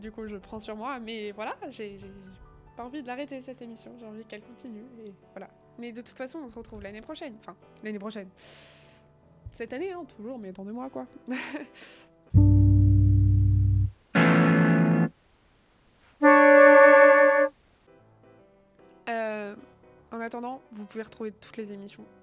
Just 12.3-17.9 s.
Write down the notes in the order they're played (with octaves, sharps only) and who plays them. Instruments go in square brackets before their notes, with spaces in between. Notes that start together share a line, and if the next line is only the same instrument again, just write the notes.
[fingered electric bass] B1 G2 F3 D4
[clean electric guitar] E3 F3 A3 B3 C#4
[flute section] D4 C#5